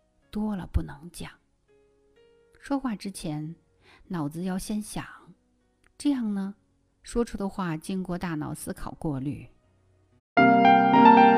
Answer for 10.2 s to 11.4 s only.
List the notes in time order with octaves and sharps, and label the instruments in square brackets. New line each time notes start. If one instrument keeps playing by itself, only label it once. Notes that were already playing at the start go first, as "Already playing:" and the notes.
[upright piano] C3 G3 A#3 [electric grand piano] F5
[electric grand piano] G5
[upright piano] C3 G3 A#3 [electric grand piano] A#5
[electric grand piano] A5
G5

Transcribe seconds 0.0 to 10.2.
多了不能讲。说话之前，脑子要先想。这样呢，说出的话经过大脑思考过滤。